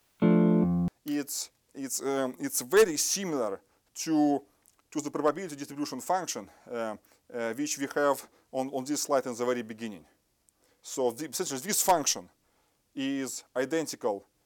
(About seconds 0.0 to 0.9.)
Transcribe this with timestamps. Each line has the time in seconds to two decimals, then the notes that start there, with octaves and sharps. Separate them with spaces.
0.22 F3 A3 D4
0.62 F2